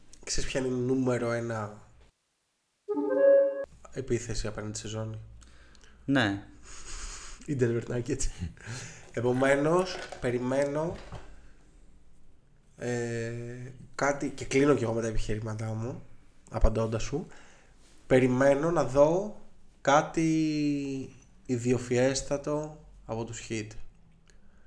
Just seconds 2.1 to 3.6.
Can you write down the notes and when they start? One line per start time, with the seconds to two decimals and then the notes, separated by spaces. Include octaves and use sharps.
2.89 G#4
2.95 D4
3.02 G#4
3.09 C5
3.16 C#5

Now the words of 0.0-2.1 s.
Ξέρεις ποια είναι η νούμερο ένα